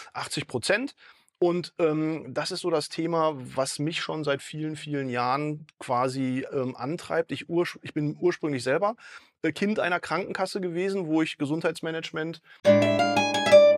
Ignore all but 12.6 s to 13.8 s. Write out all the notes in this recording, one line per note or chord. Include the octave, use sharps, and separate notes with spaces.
A2 G#3 D4 D5
E5
F5
G#5
G#5
E5
D5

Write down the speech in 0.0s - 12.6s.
80 Prozent. Und ähm, das ist so das Thema, was mich schon seit vielen, vielen Jahren quasi ähm, antreibt. Ich, ur ich bin ursprünglich selber äh, Kind einer Krankenkasse gewesen, wo ich Gesundheitsmanagement